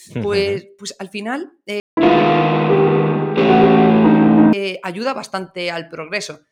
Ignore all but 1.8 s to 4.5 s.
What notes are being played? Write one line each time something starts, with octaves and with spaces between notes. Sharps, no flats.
E4
D#3 G#3 B3 F4
G4
A2 E3 A3 C#4 G4
F#4
G4
D#4
D#4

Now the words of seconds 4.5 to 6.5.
ayuda bastante al progreso.